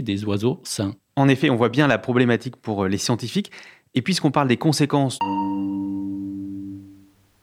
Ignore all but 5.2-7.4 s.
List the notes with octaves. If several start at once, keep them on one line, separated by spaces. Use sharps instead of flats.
G2 A#5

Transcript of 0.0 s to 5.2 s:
des oiseaux sains. En effet, on voit bien la problématique pour euh, les scientifiques. Et puisqu'on parle des conséquences